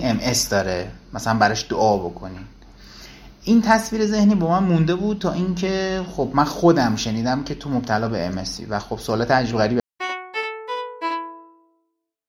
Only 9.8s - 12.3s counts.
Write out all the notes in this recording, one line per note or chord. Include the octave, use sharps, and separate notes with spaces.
F#4
A4
B4
E4